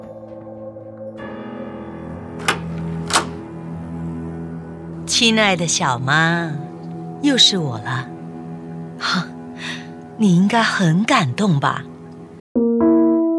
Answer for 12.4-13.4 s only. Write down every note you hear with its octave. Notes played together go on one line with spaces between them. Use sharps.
A#3
E4